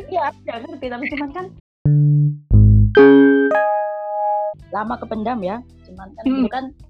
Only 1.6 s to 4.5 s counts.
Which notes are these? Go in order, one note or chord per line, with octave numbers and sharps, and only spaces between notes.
D3
G#1 G#2
C#4 G#4 G6
D#5 G#5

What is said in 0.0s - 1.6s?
Iya, aku udah ngerti tapi cuman kan